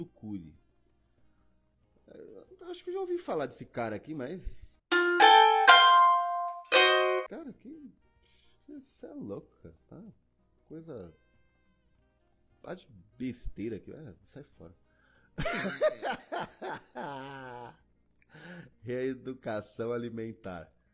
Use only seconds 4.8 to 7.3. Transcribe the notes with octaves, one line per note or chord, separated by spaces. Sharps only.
F4
A4 G5 G#5
F5 C6 G6
F#4 C5 D#5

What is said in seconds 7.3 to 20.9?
Cara, que. Isso é louco, cara. Tá? Coisa Pá de besteira aqui. É, sai fora. Reeducação alimentar.